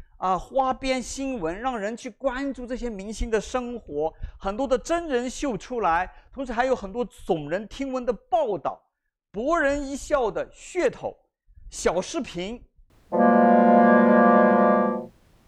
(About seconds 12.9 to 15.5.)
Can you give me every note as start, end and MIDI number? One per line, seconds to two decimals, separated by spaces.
13.12 15.04 47
13.12 15.04 53
13.12 15.04 55
13.12 15.04 56
13.12 15.04 58